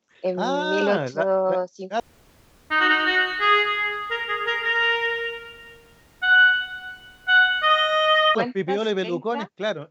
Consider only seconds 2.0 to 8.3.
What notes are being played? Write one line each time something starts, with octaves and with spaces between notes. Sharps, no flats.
D#4
F#4
D#4
F#4
G#4
A#4
G#4
A#4
A#4
F#5
F#5
D#5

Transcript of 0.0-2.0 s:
en ah, 1850.